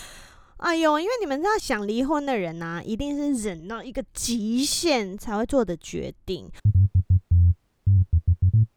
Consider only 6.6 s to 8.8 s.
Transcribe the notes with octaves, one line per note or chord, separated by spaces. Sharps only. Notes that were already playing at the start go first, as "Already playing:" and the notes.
G#2
F#2
G2
F#2
F#2
F2
G2
F#2
E2
F2
F#2
A2